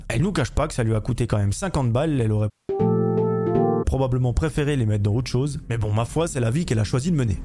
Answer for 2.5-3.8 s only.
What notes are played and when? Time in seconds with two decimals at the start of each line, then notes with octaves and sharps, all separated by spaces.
2.69 G4
2.80 A#2 F3 A3 A4
3.17 A4
3.47 F4
3.55 D#3 A#3 G4